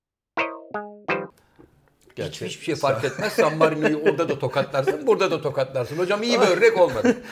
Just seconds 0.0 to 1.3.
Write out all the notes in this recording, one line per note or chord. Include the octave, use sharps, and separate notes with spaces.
E4 A#4 C5 C#5 D#5
G#3
D#3 F3 G3 B4 C5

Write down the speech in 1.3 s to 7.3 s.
Gerçi Hiçbir şey fark etmez. San Marino'yu orada da tokatlarsın, burada da tokatlarsın. Hocam iyi bir örnek olmadı.